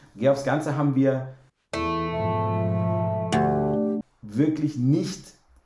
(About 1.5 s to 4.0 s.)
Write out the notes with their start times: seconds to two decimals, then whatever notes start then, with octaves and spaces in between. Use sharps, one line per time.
1.73 E2 A3 E4
2.12 G#2 B2 F3 E5
3.32 D2 G4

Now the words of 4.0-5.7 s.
wirklich nicht